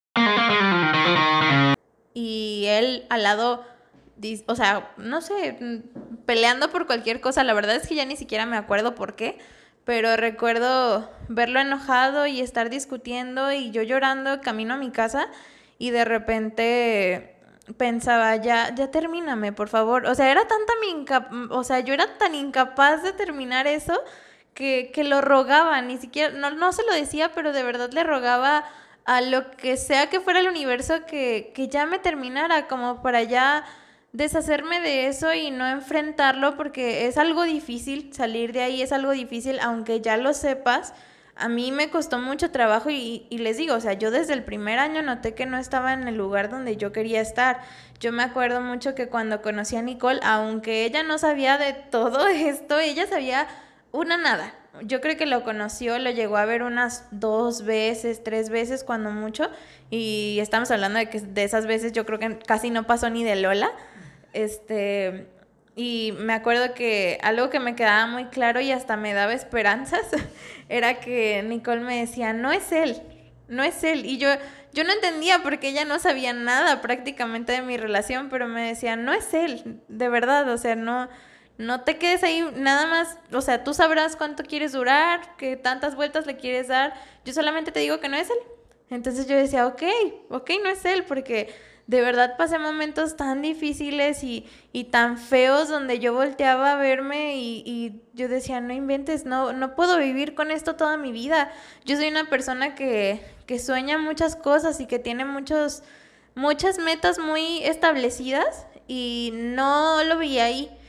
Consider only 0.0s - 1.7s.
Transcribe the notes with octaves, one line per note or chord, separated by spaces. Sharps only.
A#3
G#3
A#3
G#3
G3
F3
D#3
D#3
F3
D#3
D#3
C#3